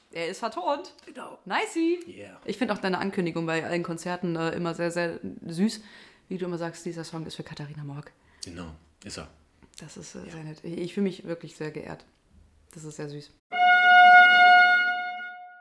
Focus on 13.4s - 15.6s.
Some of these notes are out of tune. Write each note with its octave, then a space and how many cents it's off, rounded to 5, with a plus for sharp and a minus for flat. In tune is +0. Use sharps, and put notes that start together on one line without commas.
F#5 -45